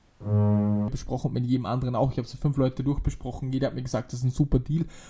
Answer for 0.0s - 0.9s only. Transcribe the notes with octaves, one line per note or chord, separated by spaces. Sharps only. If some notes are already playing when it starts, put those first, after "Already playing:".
G#2